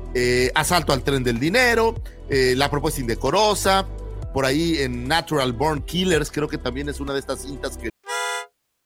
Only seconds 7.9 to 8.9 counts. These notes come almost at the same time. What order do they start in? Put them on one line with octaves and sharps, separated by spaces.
G#4 B4 F5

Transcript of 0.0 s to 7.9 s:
Eh, Asalto al tren del dinero, eh, La propuesta indecorosa, por ahí en Natural Born Killers, creo que también es una de estas cintas que